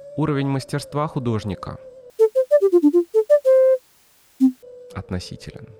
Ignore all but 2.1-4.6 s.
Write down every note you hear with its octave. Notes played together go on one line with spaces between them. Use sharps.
A4
C5
D5
G4
F4
D4
F4
A4
D5
C5
C4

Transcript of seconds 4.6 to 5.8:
относителен.